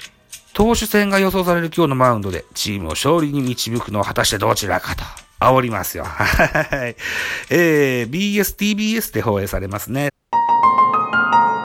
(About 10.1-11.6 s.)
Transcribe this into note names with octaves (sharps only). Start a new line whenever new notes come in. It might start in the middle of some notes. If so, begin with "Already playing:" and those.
A#5
A#5
C6
C6
D#6
F6
A#5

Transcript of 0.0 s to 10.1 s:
投手戦が予想される今日のマウンドで、チームを勝利に導くのは果たしてどちらかと。煽りますよ。はい。えー、BS、TBS で放映されますね。